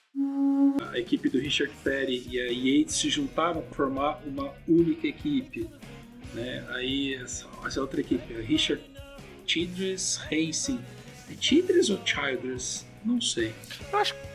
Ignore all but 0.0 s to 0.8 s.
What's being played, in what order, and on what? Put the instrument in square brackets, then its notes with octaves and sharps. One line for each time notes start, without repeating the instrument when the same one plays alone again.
[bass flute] C#4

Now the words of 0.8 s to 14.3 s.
A equipe do Richard Petty e a Yates se juntaram para formar uma única equipe. Né? Aí essa, essa outra equipe, a Richard Childress Racing, É Childress ou Childress? Não sei. Eu acho,